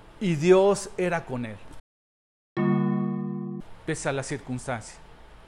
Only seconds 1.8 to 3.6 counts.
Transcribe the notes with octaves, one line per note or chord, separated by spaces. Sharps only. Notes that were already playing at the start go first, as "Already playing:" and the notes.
D3 G3 A#3 F4